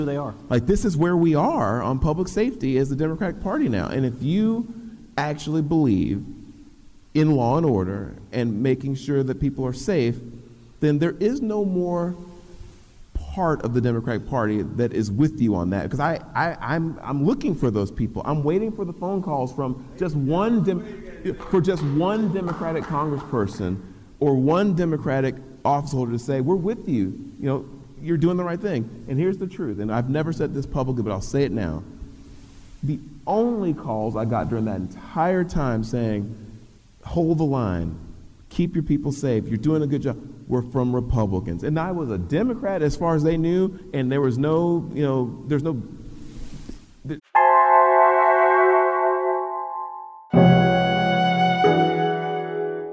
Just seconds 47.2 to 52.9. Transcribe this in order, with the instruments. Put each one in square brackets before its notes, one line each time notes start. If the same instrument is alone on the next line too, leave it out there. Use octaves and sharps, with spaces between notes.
[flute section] F#4 C5 E5 [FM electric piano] G#5 A5 C6
[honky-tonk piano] C#2 G4 C#5 [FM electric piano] C3 F3 [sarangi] F#5
[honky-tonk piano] E3 F#3 D4 [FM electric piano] G#4